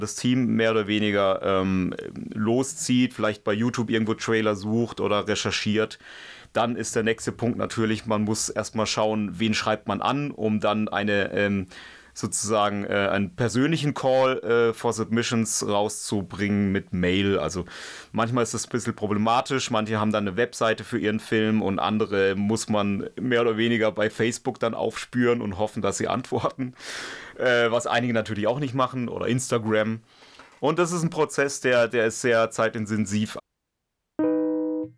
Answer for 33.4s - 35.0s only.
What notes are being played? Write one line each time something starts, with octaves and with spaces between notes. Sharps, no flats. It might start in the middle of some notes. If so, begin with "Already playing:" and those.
D#4 B4